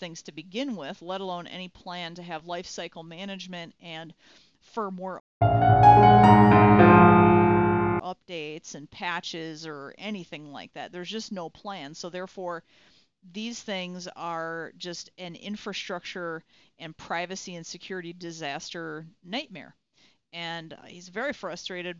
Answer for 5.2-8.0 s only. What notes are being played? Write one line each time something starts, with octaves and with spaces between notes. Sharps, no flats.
A#1 F5
F#5
A#1
G#5
G#3
F#5
G#2 A#5
G#2
F3